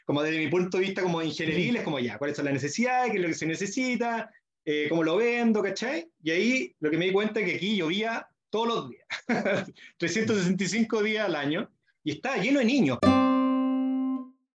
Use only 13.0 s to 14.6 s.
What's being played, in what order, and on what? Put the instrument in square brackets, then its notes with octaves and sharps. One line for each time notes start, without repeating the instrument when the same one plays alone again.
[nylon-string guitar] C4 D5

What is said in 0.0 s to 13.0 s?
como desde mi punto de vista como ingenieril, es como, ya, ¿cuáles son las necesidades? ¿Qué es lo que se necesita? Eh, ¿Cómo lo vendo? ¿Cachai? Y ahí lo que me di cuenta es que aquí llovía todos los días, 365 días al año, y estaba lleno de niños,